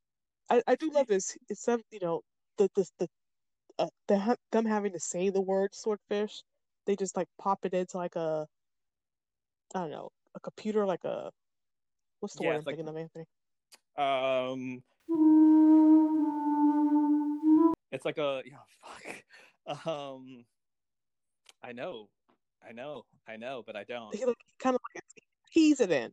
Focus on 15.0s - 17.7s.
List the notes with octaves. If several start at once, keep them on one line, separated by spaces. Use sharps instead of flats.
E4
D#4
D4
D#4
E4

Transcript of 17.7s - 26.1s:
it's like a yeah, fuck. Um, I know, I know, I know, but I don't. He like kind of like keys it in,